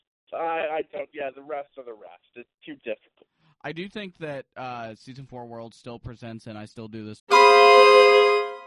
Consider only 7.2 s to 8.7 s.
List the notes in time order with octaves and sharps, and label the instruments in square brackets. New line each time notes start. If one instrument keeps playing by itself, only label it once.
[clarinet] G#4 [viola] C5 [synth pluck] F5 B5 [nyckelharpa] C6 D#6